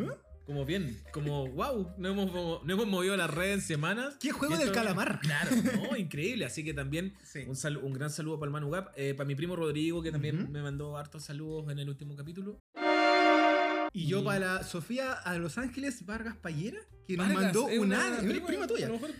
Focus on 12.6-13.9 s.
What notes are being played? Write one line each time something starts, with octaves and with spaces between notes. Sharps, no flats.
D#4 F#4 D5 F5